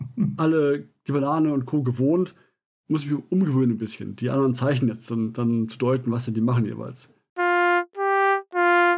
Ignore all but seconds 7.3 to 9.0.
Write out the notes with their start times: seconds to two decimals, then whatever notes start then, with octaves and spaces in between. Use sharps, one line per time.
7.39 F4
7.97 G4
8.55 F4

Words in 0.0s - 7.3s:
alle die Banane und Co. gewohnt, muss ich mich umgewöhnen ein bisschen, die anderen Zeichen jetzt dann, dann zu deuten, was sie die machen jeweils.